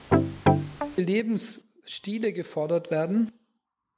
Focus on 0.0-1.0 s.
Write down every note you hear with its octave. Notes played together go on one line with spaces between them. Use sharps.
G2 D3 G3 C4 E4
G2 D3 G3 C4 E4 G5
D4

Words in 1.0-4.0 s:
Lebensstile gefordert werden,